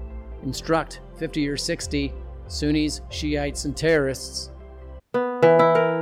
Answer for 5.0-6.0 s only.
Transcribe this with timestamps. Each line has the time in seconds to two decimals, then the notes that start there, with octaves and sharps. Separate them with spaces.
5.14 B3
5.43 E3
5.59 E4
5.75 A#4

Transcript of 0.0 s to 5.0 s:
instruct 50 or 60 Sunnis, Shiites, and terrorists,